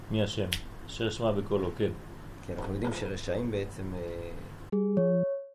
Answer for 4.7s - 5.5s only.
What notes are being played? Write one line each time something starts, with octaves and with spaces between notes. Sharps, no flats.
G3 G#4
F3 C#5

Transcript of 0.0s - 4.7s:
מי השם? אשר שמע בקולו, כן. כי אנחנו יודעים שרשעים בעצם אה,